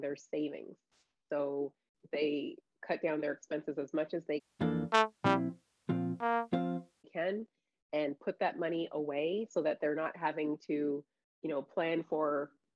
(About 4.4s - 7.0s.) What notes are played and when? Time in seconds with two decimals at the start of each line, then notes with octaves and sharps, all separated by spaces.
4.61 F2 E3 A#3 D4 A4
4.93 A3
5.24 A#2 F3 G3 C4 E4
5.89 A#2 F3 C4 F4
6.21 A#3
6.53 F3 C4 F4 C5 F5